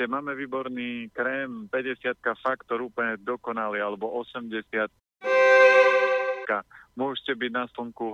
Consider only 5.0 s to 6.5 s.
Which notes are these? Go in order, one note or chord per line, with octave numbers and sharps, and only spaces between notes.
G4 C5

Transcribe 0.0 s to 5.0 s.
máme výborný krém, 50 faktor úplne dokonalý, alebo 80